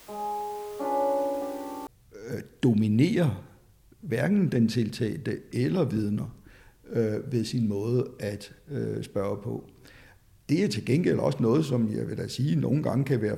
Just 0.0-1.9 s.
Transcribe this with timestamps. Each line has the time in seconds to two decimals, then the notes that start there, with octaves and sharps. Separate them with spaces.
0.08 G#3
0.79 C#4 D4 F4 B4
1.41 G4